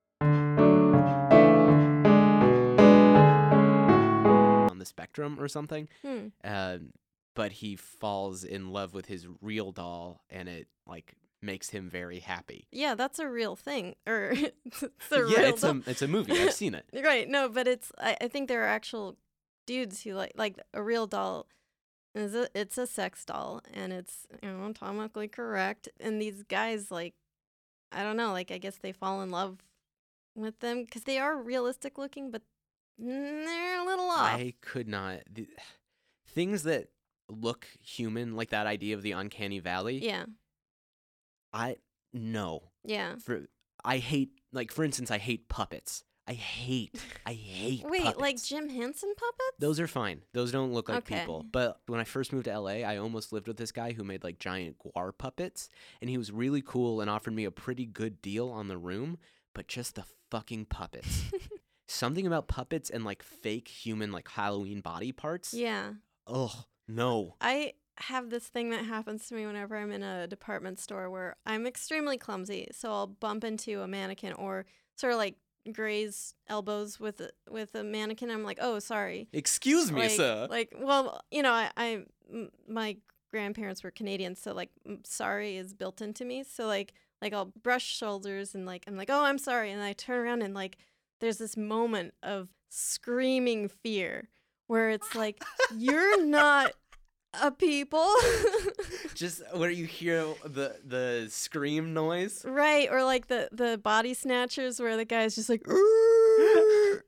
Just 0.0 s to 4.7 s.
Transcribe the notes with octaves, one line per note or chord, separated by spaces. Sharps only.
D3
F#3 A3 D4
C#3
E3 A3 D4 E5
D3
G#3 D4
B2
G#3 B3 D4
D3 G#4
G#3 C#4
A2 F#4
G#3 B3 G#4